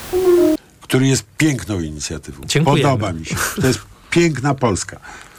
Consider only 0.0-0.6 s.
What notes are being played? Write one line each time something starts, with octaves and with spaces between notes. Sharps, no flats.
F#4
F4
D#4